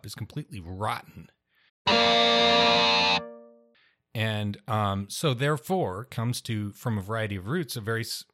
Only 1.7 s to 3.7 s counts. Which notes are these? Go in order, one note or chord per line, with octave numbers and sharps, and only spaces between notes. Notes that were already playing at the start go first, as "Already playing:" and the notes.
F2 A#3 D5 F5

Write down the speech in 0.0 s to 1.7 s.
is completely rotten.